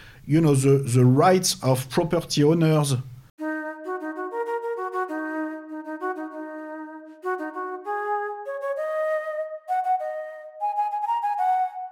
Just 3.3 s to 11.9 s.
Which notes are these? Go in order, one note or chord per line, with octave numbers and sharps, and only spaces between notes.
D#4
F#4
D#4
F#4
A#4
A#4
A#4
F#4
F#4
D#4
D#4
D#4
F#4
D#4
D#4
F#4
D#4
F#4
G#4
C#5
C#5
D#5
F#5
F#5
D#5
G#5
G#5
G#5
G#5
A#5
G#5
F#5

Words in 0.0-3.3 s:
you know, the, the rights of property owners